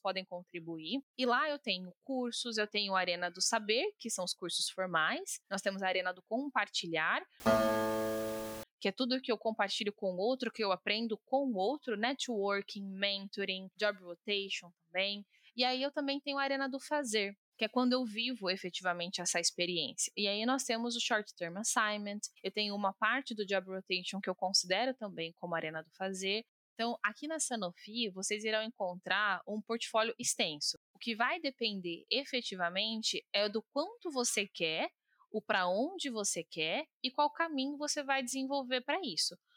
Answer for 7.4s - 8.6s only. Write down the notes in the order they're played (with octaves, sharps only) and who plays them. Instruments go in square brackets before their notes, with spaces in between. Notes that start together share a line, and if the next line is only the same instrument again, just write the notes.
[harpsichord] A2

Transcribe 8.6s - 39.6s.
que é tudo que eu compartilho com o outro, que eu aprendo com o outro, networking, mentoring, job rotation também. E aí eu também tenho a arena do fazer, que é quando eu vivo efetivamente essa experiência. E aí nós temos o short term assignment, eu tenho uma parte do job rotation que eu considero também como arena do fazer. Então, aqui na Sanofi, vocês irão encontrar um portfólio extenso. O que vai depender efetivamente é do quanto você quer o para onde você quer e qual caminho você vai desenvolver para isso.